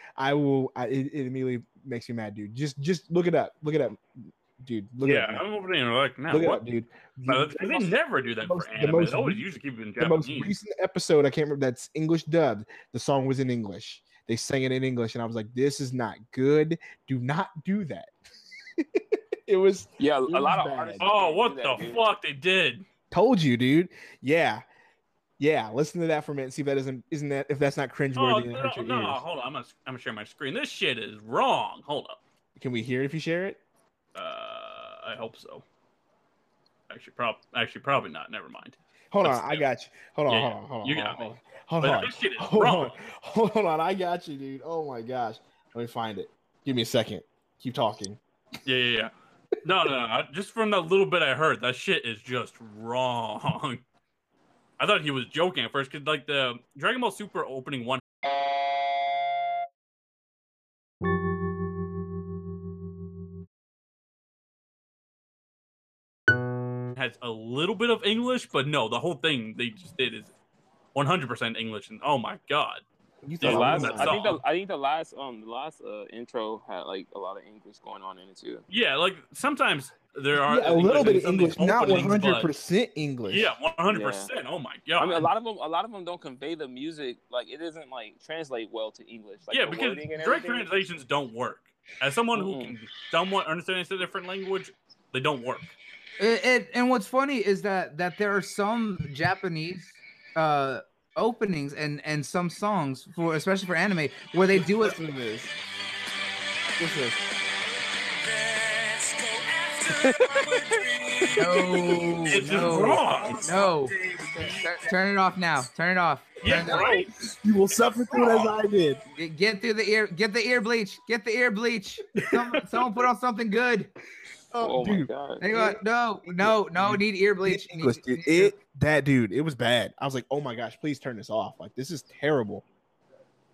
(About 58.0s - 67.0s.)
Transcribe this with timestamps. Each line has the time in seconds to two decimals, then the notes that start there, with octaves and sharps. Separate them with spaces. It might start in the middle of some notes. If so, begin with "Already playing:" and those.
58.24 C#5 F5
61.01 F#2 F3 G4 C#6 A6
66.28 B2 F#6